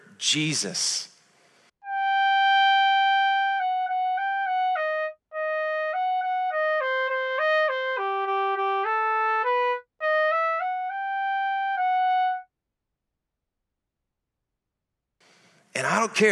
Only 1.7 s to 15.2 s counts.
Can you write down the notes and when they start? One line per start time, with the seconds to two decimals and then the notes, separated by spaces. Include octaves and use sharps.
1.84 G5
3.60 F#5
3.88 F#5
4.18 G5
4.46 F#5
4.76 D#5
5.34 D#5
5.94 F#5
6.22 F#5
6.51 D#5
6.81 C5
7.09 C5
7.39 D#5
7.69 C5
7.97 G4
8.26 G4
8.56 G4
8.85 A4
9.44 B4
10.02 D#5
10.31 E5
10.60 F#5
10.90 G5
11.78 F#5